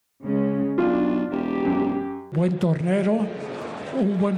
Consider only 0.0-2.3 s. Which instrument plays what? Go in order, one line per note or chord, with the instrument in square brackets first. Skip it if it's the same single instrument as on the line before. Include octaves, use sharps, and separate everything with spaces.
[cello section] C#3 G#3 C#4
[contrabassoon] B1 [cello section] D4 [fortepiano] F4
[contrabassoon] E1 [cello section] G4
[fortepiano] F#2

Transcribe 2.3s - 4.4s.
buen tornero, un buen